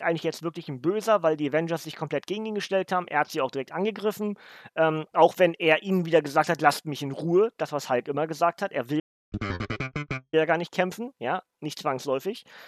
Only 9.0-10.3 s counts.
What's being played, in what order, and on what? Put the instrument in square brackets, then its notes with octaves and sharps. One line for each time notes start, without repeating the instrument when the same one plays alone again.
[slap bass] G#2
G2
F2
G2
G#2
C3
D3
C3